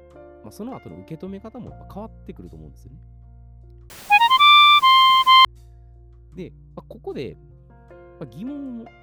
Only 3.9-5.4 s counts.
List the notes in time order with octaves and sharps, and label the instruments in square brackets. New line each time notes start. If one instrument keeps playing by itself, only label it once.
[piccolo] G#5
A#5
C6
D6
C6
C6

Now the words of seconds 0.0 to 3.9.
まあ、その後の受け止め方もやっぱ変わってくると思うんですよね。